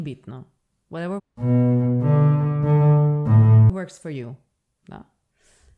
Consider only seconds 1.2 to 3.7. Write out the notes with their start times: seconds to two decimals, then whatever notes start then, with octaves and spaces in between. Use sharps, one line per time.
1.39 B2
2.01 D3
2.63 D3
3.26 A2